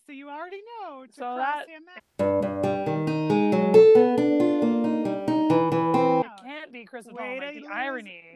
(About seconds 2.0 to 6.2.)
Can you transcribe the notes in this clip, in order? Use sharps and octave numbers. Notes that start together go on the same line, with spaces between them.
G2
G2
G3
D#3
D#4
G#3
F#3
A4
B3
D4
F4
A#3
D#4
G3
D#4
E3
E3
C4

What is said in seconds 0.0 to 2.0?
So you already know to So that it